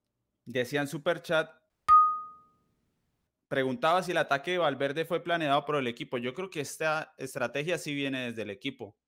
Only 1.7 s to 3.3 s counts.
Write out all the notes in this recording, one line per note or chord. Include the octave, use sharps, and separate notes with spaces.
D#6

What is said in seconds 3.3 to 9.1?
preguntaba si el ataque de Valverde fue planeado por el equipo. Yo creo que esta estrategia sí viene desde el equipo.